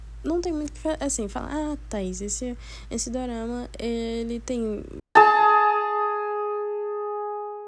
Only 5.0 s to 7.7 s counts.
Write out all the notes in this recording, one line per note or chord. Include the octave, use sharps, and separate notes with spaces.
G#4 A5